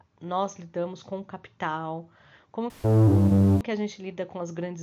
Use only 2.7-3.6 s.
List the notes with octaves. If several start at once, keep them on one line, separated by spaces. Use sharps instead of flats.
A2
G2
G2